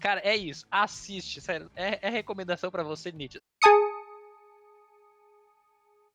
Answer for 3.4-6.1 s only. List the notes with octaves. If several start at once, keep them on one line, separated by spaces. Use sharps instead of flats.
G#4 G#5 A5 D#6 C#7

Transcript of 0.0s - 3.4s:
Cara, é isso. Assiste, sério. É, é recomendação pra você, Nietzsche.